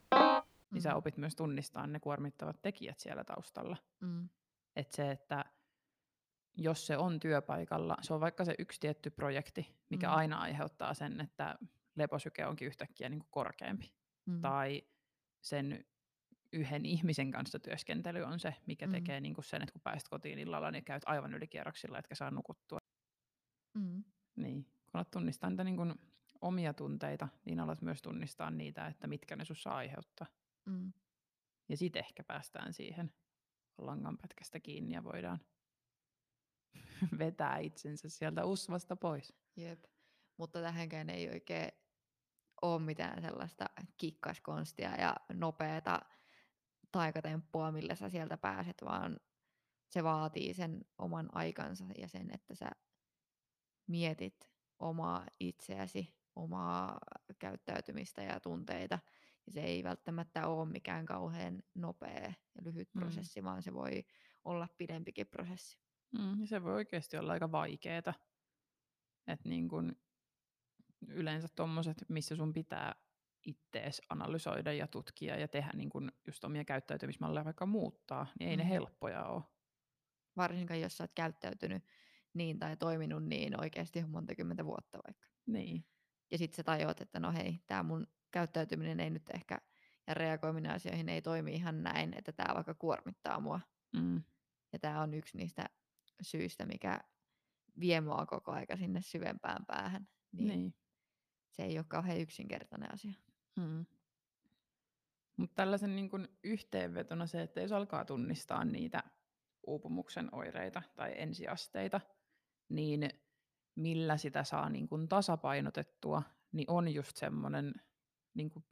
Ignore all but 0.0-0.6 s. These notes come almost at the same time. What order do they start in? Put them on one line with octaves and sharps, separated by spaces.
C4 C#4 D#4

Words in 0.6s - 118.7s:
niin sä Mm. opit myös tunnistaa ne kuormittavat tekijät siellä taustalla. Mm. Et se, että jos se on työpaikalla, se on vaikka se yksi tietty projekti, mikä Mm. aina aiheuttaa sen, että leposyke onkin yhtäkkiä niin kuin korkeampi. Mm. Tai sen yhden ihmisen kanssa työskentely on se, mikä Mm. tekee niin kuin sen, että kun pääset kotiin illalla, niin käyt aivan ylikierroksilla, etkä saa nukuttua. Mm. Niin, kun alat tunnistaa niitä niin kuin omia tunteita, niin alat myös tunnistaa niitä, että mitkä ne sussa aiheuttaa. Mm. Ja sitten ehkä päästään siihen langanpätkästä kiinni ja voidaan vetää itsensä sieltä usvasta pois. Jep. Mutta tähänkään ei oikein ole mitään sellaista kikkaskonstia ja nopeata taikatemppua, millä sä sieltä pääset, vaan se vaatii sen oman aikansa ja sen, että sä mietit omaa itseäsi, omaa käyttäytymistä ja tunteita. Ja se ei välttämättä ole mikään kauhean nopea ja lyhyt Mm. prosessi, vaan se voi olla pidempikin prosessi. Mm, se voi oikeasti olla aika vaikeeta. Että niin kun yleensä tuommoiset, missä sun pitää ittees analysoida ja tutkia ja tehdä niin kun just omia käyttäytymismalleja vaikka muuttaa, niin ei mm. ne Mm. helppoja ole. Varsinkaan jos sä oot käyttäytynyt niin tai toiminut niin oikeasti jo monta kymmentä vuotta vaikka. Niin. Ja sitten sä tajuat, että no hei, tämä mun käyttäytyminen ei nyt ehkä ja reagoiminen asioihin ei toimi ihan näin, että tämä vaikka kuormittaa mua. Mm. Ja tämä on yksi niistä syistä, mikä vie mua koko aika sinne syvempään päähän. Niin, Niin. Se ei ole kauhean yksinkertainen asia. Mm. Mutta tällaisen niin kun yhteenvetona se, että jos alkaa tunnistaa niitä uupumuksen oireita tai ensiasteita, niin millä sitä saa niin kun tasapainotettua, niin on just semmoinen niin